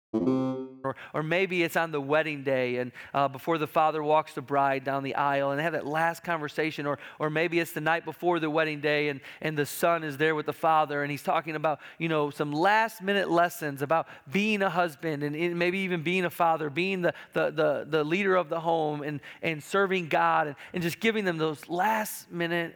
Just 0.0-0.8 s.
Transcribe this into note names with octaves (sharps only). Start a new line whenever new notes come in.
A2
F2
C3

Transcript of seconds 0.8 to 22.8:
Or, or maybe it's on the wedding day and uh, before the father walks the bride down the aisle and they have that last conversation. Or, or maybe it's the night before the wedding day and, and the son is there with the father and he's talking about, you know, some last minute lessons about being a husband and maybe even being a father, being the, the, the, the leader of the home and, and serving God and, and just giving them those last minute